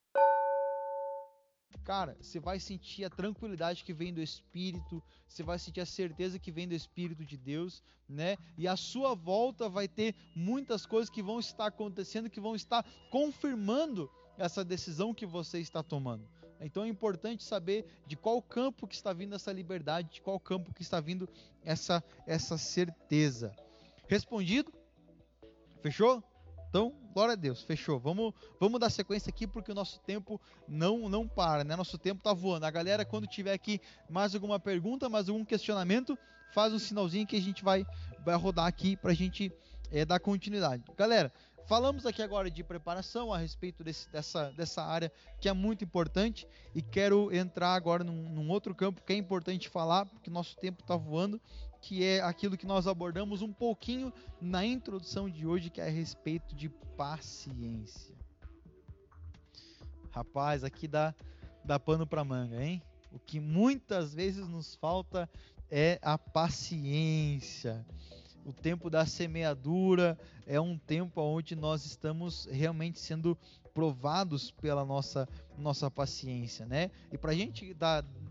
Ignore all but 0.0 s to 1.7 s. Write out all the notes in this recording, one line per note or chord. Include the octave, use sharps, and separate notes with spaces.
C#5 A5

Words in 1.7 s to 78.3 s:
Cara, você vai sentir a tranquilidade que vem do Espírito, você vai sentir a certeza que vem do Espírito de Deus, né? E a sua volta vai ter muitas coisas que vão estar acontecendo, que vão estar confirmando essa decisão que você está tomando. Então é importante saber de qual campo que está vindo essa liberdade, de qual campo que está vindo essa essa certeza. Respondido? Fechou? Então, glória a Deus, fechou. Vamos, vamos dar sequência aqui porque o nosso tempo não não para, né? Nosso tempo tá voando. A galera quando tiver aqui mais alguma pergunta, mais algum questionamento, faz um sinalzinho que a gente vai, vai rodar aqui para a gente é, dar continuidade. Galera, falamos aqui agora de preparação a respeito desse, dessa, dessa área que é muito importante e quero entrar agora num, num outro campo que é importante falar, porque nosso tempo está voando, que é aquilo que nós abordamos um pouquinho na introdução de hoje, que é a respeito de paciência. Rapaz, aqui dá, dá pano para manga, hein? O que muitas vezes nos falta é a paciência. O tempo da semeadura é um tempo onde nós estamos realmente sendo provados pela nossa, nossa paciência, né? E para a gente dar,